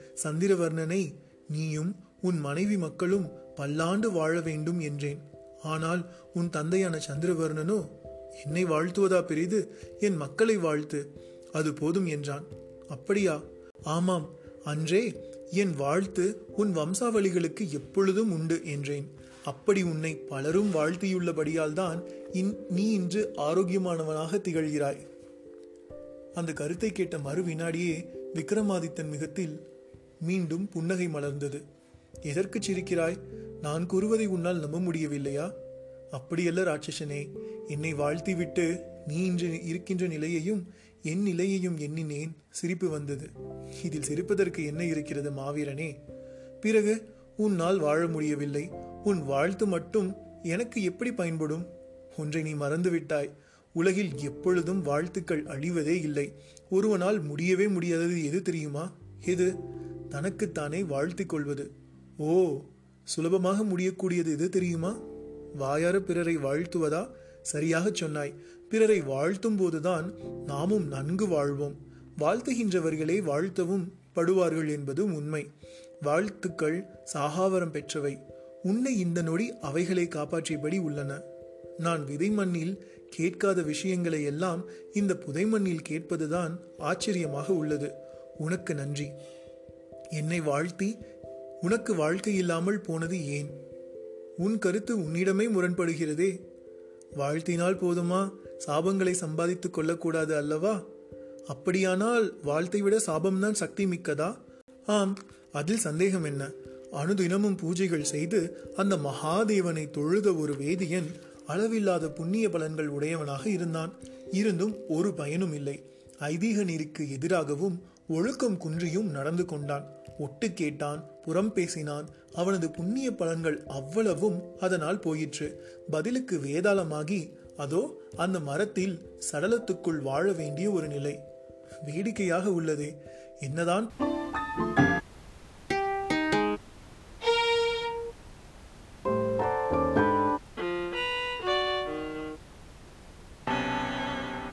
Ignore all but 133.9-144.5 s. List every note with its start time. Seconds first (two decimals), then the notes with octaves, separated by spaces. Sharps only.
133.99 C4 D4 E4 D5
134.33 A5 D#6 A6
134.56 D#2 F3 A3 C6
134.77 G1 F2 G4 F5 D6 G#6
135.70 G4
136.10 D#4
136.32 G#3
137.24 A#4
139.05 A2 G3 C5
139.39 A4 C5 D5 F#5 A#5
139.70 D#2 C#4 D6
139.96 G#2 D4 G4 A4 B4 G6
140.57 F3
140.94 B4 A#5
141.42 F#4 D5
141.86 D#3
143.47 B1 C3 B3 C#4 A5